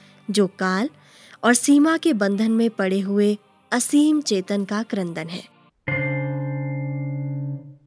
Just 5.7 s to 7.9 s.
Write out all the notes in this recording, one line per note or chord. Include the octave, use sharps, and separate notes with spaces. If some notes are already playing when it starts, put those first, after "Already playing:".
C#3 D4 C5